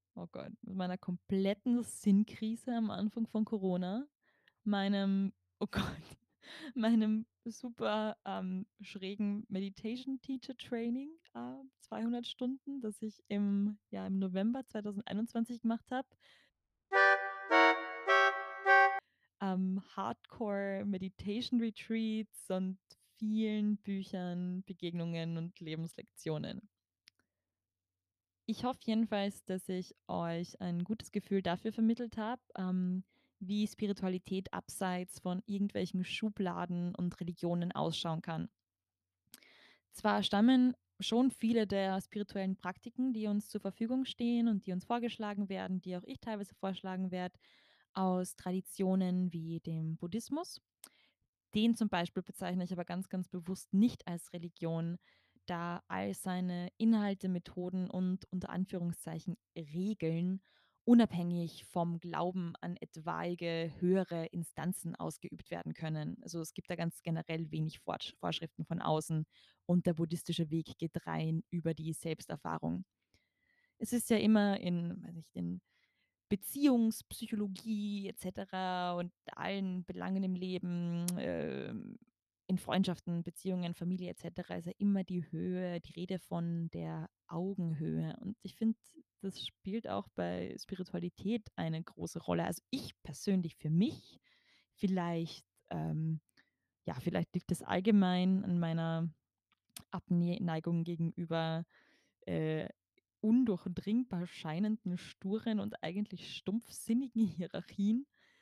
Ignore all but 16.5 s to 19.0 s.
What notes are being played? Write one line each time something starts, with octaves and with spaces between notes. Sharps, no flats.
G4 B4 D5 G5
E4 A#4 C#5 F#5
G4 C#5 E5 G5
G4 C#5 G5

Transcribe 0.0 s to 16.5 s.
oh Gott, mit meiner kompletten Sinnkrise am Anfang von Corona, meinem oh Gott, meinem super, ähm, schrägen Meditation Teacher Training, äh, 200 Stunden, das ich im ja, im November 2021 gemacht habe,